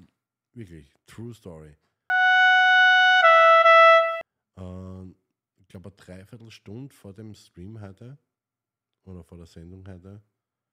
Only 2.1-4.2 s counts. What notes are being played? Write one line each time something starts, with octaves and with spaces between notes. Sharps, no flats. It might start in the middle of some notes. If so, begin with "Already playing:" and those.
Already playing: F#5
E5
E5